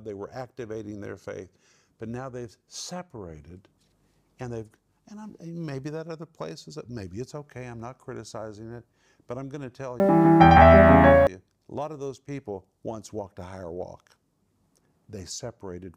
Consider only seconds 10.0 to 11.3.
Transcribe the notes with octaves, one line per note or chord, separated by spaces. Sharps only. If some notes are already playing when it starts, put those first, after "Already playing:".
Already playing: G3
E3
E3
E2 G5
G5
E2
E5
G3
C#3
C#5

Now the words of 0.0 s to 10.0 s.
they were activating their faith, but now they've separated and they've, and I'm, and maybe that other place is, maybe it's okay, I'm not criticizing it, but I'm going to tell